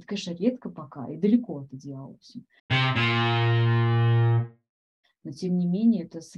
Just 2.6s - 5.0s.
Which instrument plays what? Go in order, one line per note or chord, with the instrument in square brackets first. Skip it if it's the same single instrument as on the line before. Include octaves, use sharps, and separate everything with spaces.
[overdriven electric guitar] C3
A#2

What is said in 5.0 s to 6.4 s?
Но, тем не менее, это,